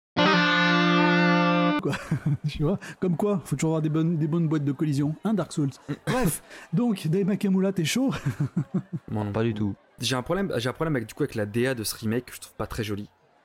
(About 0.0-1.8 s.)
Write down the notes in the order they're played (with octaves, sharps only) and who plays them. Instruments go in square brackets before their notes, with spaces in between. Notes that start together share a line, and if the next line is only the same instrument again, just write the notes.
[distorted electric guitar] F3 [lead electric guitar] D4
[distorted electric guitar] G3 [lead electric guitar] D#4
[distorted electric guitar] F3 [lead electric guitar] D4